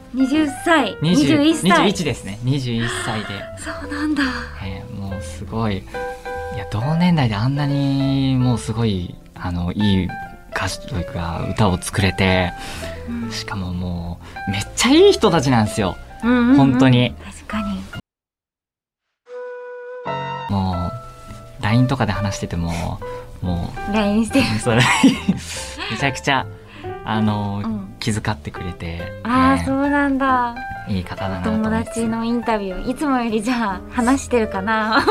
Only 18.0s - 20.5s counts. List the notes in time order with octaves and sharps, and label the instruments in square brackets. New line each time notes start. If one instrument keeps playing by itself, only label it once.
[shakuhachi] B4
[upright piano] F#1 E5 [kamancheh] A#5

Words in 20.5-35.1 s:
もう LINE とかで話してても も LINE してる。うそれめちゃくちゃあの、うん。気遣ってくれて、ああ、ね。そうなんだ。いい方だな友達のインタビューいつもよりじゃあ話してるかな。